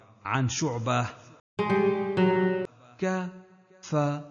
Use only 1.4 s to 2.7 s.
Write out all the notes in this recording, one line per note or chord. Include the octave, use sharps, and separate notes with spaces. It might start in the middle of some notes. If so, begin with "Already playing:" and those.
G#3
G3
F#3